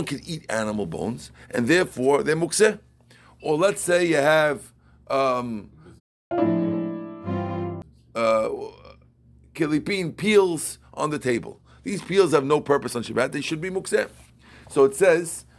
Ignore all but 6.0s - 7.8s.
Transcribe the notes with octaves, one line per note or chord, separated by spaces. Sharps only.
F4
A2 F3 G#3 D4 E4
G2 E3 G3 C4 F4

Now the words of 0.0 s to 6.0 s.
can eat animal bones, and therefore they're mukseh. Or let's say you have um,